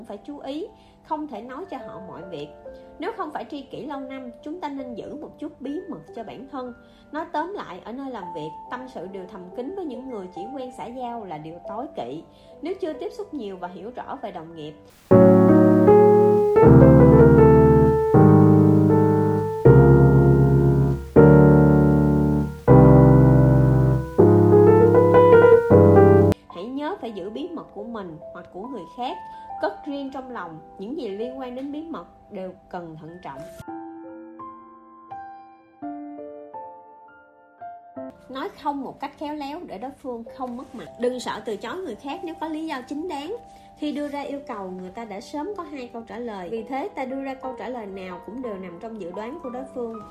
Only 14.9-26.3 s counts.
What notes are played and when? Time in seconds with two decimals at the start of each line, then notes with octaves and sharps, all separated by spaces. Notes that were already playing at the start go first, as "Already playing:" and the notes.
15.11 A2 F#3 C#4
15.48 D#4
15.87 G#4
16.56 A4
16.62 D2 C3 E3 A#4
16.81 C5
17.00 B4
17.12 A4
17.19 A#4
17.38 A4
18.14 G#2 D#3 G3
18.90 A4
19.65 C#2 C3 F3 G#3 A#4
21.16 D2 D3 F#3 A#4
22.68 C2 C3 D#3 G3 B4
24.18 G#2 F3 G#3
24.52 G#4
24.67 A4
24.80 A#4
24.95 B4
25.14 B4
25.32 A#4
25.42 B4
25.52 A#4
25.70 G2 E3 G#3 B4
25.96 G4